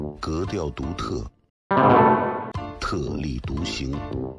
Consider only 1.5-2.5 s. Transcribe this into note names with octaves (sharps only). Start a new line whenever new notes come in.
G3
C3
G#2
B2
A3